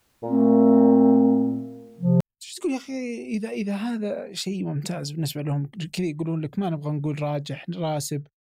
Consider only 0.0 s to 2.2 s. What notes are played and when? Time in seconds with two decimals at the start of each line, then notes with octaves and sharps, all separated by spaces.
0.23 A#2 A3 C4
1.98 C3 F3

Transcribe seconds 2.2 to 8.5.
تقول يا أخي اذا إذا هذا شيء ممتاز بالنسبة لهم كذا يقولون لك ما نبغى نقول راجح راسب